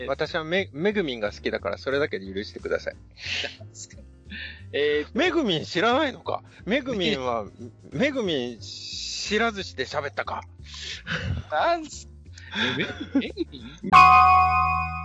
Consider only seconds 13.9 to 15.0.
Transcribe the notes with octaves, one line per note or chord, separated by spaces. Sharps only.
E2 F#5 C6 C#6 D#6 D#7